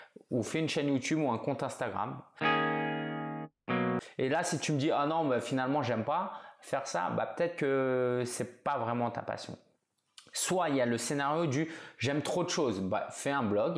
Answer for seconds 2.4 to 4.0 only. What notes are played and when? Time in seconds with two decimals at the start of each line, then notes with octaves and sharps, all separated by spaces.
2.41 D#3 A#3 C#4 G#4
3.69 B2 F#3 A#3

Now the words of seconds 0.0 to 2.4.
ou fais une chaîne YouTube ou un compte Instagram.